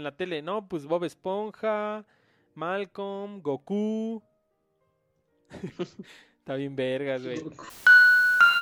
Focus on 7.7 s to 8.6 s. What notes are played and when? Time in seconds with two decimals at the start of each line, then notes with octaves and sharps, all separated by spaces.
7.87 F#6
8.41 F6